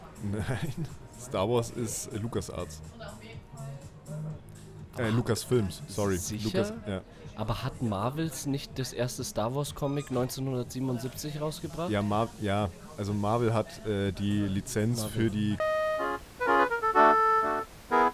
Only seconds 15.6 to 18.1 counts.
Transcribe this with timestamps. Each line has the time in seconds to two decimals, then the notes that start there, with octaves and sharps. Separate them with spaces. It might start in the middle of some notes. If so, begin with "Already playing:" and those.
Already playing: D#5
15.99 C#4 F4 G#4
16.40 B4
16.46 C#4 F4 G#4 A#4
16.59 B4
16.70 A#4
16.82 A4
16.94 A3 D4 F#4 A4
17.42 A3 D4 F#4
17.91 B3 E4 G#4 A#4